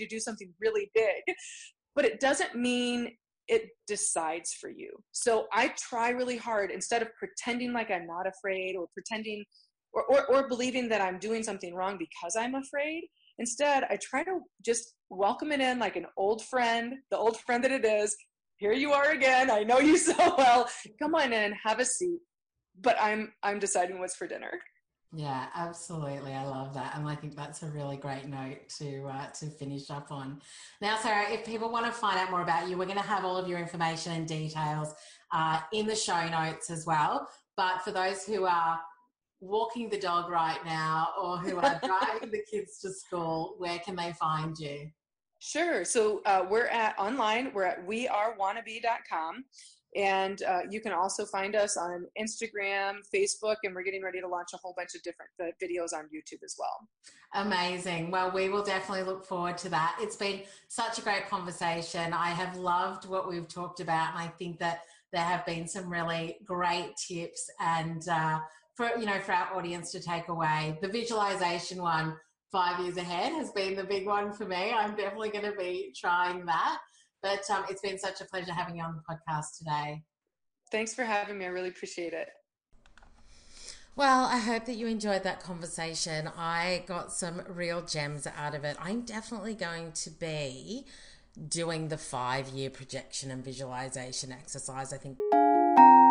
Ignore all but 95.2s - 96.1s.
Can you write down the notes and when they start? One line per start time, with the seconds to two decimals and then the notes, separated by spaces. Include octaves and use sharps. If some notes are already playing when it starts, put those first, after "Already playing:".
Already playing: G#4
95.32 D4 F5 G#5
95.55 F4
95.77 C4 G5 A#5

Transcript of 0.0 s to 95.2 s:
to do something really big. But it doesn't mean it decides for you. So I try really hard instead of pretending like I'm not afraid or pretending or, or, or believing that I'm doing something wrong because I'm afraid. Instead, I try to just welcome it in like an old friend, the old friend that it is. Here you are again. I know you so well. Come on in, have a seat. But I'm I'm deciding what's for dinner. Yeah, absolutely. I love that, and I think that's a really great note to uh, to finish up on. Now, Sarah, if people want to find out more about you, we're going to have all of your information and details uh, in the show notes as well. But for those who are walking the dog right now or who are driving the kids to school, where can they find you? Sure. So uh, we're at online, we're at wearewannabe.com. And uh, you can also find us on Instagram, Facebook, and we're getting ready to launch a whole bunch of different uh, videos on YouTube as well. Amazing. Well, we will definitely look forward to that. It's been such a great conversation. I have loved what we've talked about, and I think that there have been some really great tips and uh, for you know for our audience to take away. The visualization one, five years ahead, has been the big one for me. I'm definitely going to be trying that. But um, it's been such a pleasure having you on the podcast today. Thanks for having me. I really appreciate it. Well, I hope that you enjoyed that conversation. I got some real gems out of it. I'm definitely going to be doing the five year projection and visualization exercise. I think